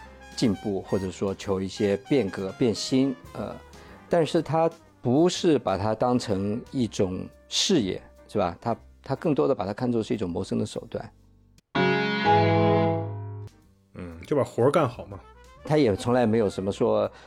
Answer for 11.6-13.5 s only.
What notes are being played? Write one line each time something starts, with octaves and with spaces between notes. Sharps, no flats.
C#3 F#3 G#3
G#2 E3 G#5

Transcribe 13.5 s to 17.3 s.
嗯，就把活儿干好嘛。他也从来没有什么说